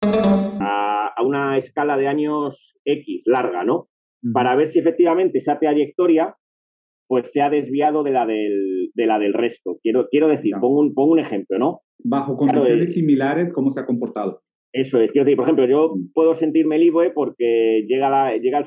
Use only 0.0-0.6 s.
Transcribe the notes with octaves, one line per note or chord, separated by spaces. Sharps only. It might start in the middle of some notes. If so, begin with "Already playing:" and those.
G#3
A3
G3